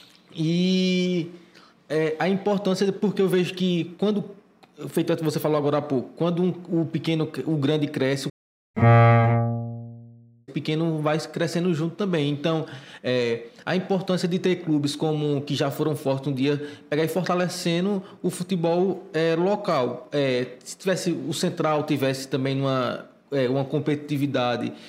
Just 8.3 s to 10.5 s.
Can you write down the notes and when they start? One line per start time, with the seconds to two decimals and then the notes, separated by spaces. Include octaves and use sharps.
8.79 A#2